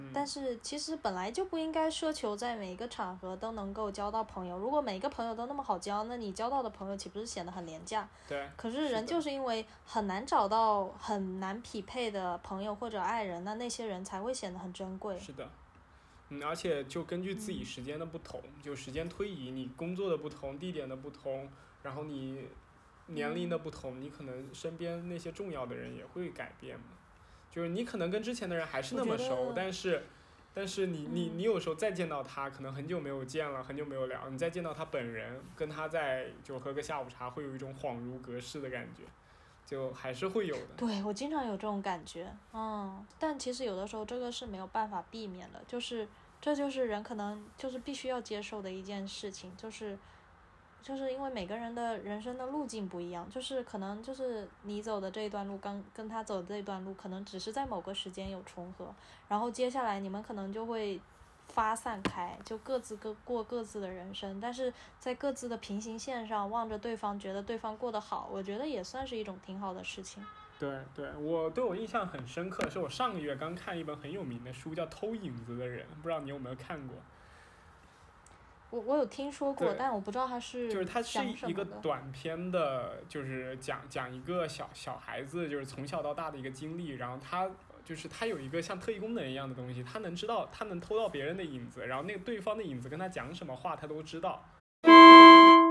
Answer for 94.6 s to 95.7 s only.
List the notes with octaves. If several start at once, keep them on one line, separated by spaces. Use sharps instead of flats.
E4 C6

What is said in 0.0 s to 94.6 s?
嗯但是其实本来就不应该奢求在每一个场合都能够交到朋友。如果每一个朋友都那么好交，那你交到的朋友岂不是显得很廉价？对，可是人就是因为很难找到很难匹配的朋友或者爱人，那那些人才会显得很珍贵。是的，嗯，而且就根据自己嗯时间的不同，就时间推移，你工作的不同，地点的不同，然后你年龄的嗯不同，你可能身边那些重要的人也会改变嘛。就是你可能跟之前的人还是那么熟，但是，但是你你嗯你有时候再见到他，可能很久没有见了，很久没有聊，你再见到他本人，跟他在就喝个下午茶，会有一种恍如隔世的感觉，就还是会有的。对我经常有这种感觉，嗯，但其实有的时候这个是没有办法避免的，就是这就是人可能就是必须要接受的一件事情，就是就是因为每个人的人生的路径不一样，就是可能就是你走的这一段路，刚跟他走的这一段路，可能只是在某个时间有重合，然后接下来你们可能就会发散开，就各自各过各自的人生，但是在各自的平行线上望着对方，觉得对方过得好，我觉得也算是一种挺好的事情。对对，我对我印象很深刻，是我上个月刚看一本很有名的书，叫《偷影子的人》，不知道你有没有看过？我我有听说过，但我不知道它是就是它是一个。短篇的，就是讲讲一个小小孩子，就是从小到大的一个经历，然后他就是他有一个像特异功能一样的东西，他能知道，他能偷到别人的影子，然后那个对方的影子跟他讲什么话，他都知道。